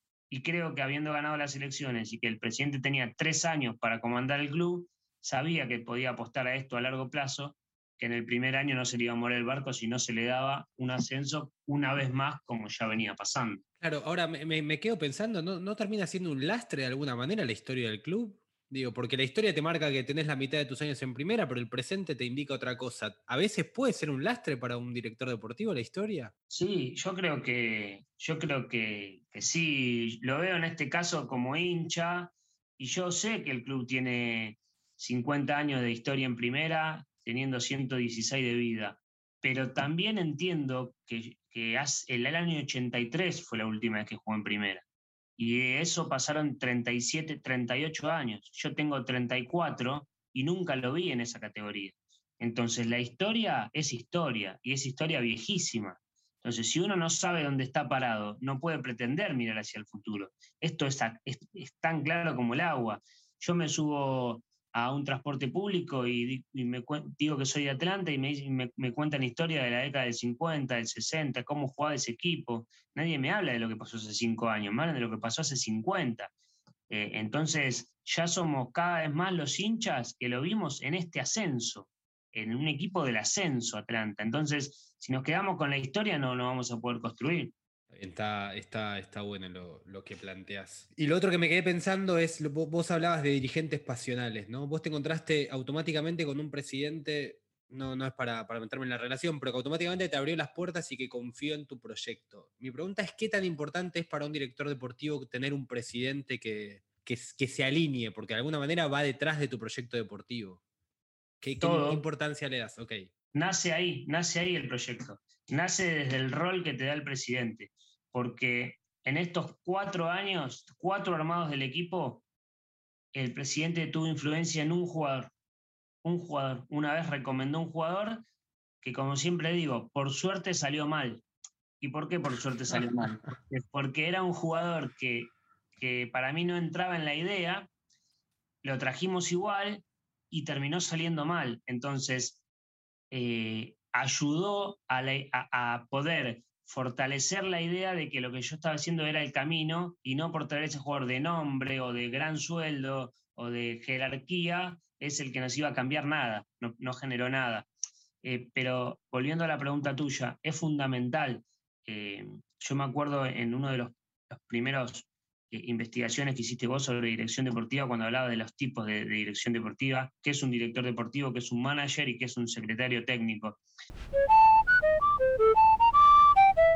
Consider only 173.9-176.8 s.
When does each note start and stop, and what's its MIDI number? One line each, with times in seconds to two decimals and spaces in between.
174.14 174.27 73
174.29 174.60 81
174.67 174.79 90
174.82 174.98 75
175.01 175.16 86
175.19 175.36 72
175.38 175.54 69
175.56 175.74 81
175.80 175.89 82
175.93 176.32 86
176.36 176.51 79
176.57 176.73 76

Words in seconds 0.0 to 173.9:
y creo que habiendo ganado las elecciones y que el presidente tenía tres años para comandar el club, sabía que podía apostar a esto a largo plazo que en el primer año no se le iba a morir el barco si no se le daba un ascenso una vez más como ya venía pasando. Claro, ahora me, quedo pensando, ¿no, termina siendo un lastre de alguna manera la historia del club? Digo, porque la historia te marca que tenés la mitad de tus años en primera, pero el presente te indica otra cosa. ¿A veces puede ser un lastre para un director deportivo la historia? Sí, yo creo que, yo creo que, que sí. Lo veo en este caso como hincha, y yo sé que el club tiene 50 años de historia en primera, teniendo 116 de vida. Pero también entiendo que, el año 83 fue la última vez que jugó en primera. Y de eso pasaron 37, 38 años. Yo tengo 34 y nunca lo vi en esa categoría. Entonces la historia es historia y es historia viejísima. Entonces, si uno no sabe dónde está parado, no puede pretender mirar hacia el futuro. Esto es, tan claro como el agua. Yo me subo a un transporte público y, me digo que soy de Atlanta y me, me, cuentan historia de la década del 50, del 60, cómo jugaba ese equipo. Nadie me habla de lo que pasó hace cinco años, más de lo que pasó hace 50. Eh, entonces, ya somos cada vez más los hinchas que lo vimos en este ascenso, en un equipo del ascenso Atlanta. Entonces, si nos quedamos con la historia, no, no vamos a poder construir. Está, está, está bueno lo, que planteas. Y lo otro que me quedé pensando es, vos hablabas de dirigentes pasionales, ¿no? Vos te encontraste automáticamente con un presidente, no, no es para, para meterme en la relación, pero que automáticamente te abrió las puertas y que confió en tu proyecto. Mi pregunta es, ¿qué tan importante es para un director deportivo tener un presidente que, que, se alinee? Porque de alguna manera va detrás de tu proyecto deportivo. ¿Qué, qué importancia le das? Ok. Nace ahí, nace ahí el proyecto. Nace desde el rol que te da el presidente. Porque en estos cuatro años, cuatro armados del equipo, el presidente tuvo influencia en un jugador. Un jugador. Una vez recomendó un jugador que, como siempre digo, por suerte salió mal. ¿Y por qué por suerte salió mal? Porque era un jugador que, que para mí no entraba en la idea, lo trajimos igual y terminó saliendo mal. Entonces, eh, ayudó a, poder fortalecer la idea de que lo que yo estaba haciendo era el camino y no por traer ese jugador de nombre o de gran sueldo o de jerarquía es el que nos iba a cambiar nada, no, generó nada. Eh, pero volviendo a la pregunta tuya, es fundamental. Eh, yo me acuerdo en uno de los primeros eh, investigaciones que hiciste vos sobre dirección deportiva cuando hablaba de los tipos de, dirección deportiva, qué es un director deportivo, qué es un manager y qué es un secretario técnico.